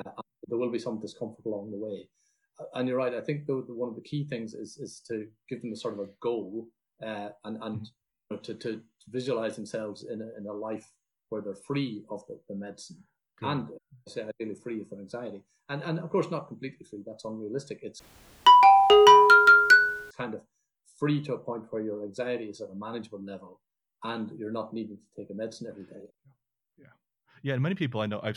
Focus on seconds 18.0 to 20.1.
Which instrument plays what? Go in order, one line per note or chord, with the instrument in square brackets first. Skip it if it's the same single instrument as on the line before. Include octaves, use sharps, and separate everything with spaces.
[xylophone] B5
G5
G#4
B5
F6
F6
F#6